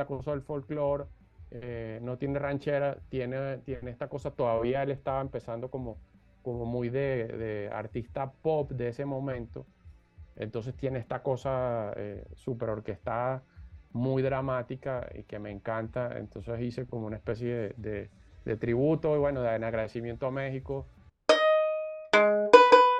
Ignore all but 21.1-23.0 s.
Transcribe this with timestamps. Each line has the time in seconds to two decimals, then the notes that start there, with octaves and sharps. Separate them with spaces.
21.29 D#5
22.13 G#3
22.53 B4
22.72 B4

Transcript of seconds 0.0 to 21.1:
cosa del folclore, eh, no tiene ranchera, tiene, tiene esta cosa, todavía él estaba empezando como, como muy de, de artista pop de ese momento, entonces tiene esta cosa eh, súper orquestada, muy dramática y que me encanta, entonces hice como una especie de, de- de tributo y bueno, de agradecimiento a México